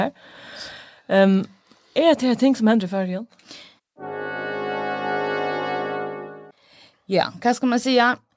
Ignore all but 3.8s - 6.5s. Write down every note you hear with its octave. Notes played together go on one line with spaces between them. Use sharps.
G#1 G#2 G#3 C#4 D4 F#4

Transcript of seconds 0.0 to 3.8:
Mm Ehm är det här ting som händer i fergen?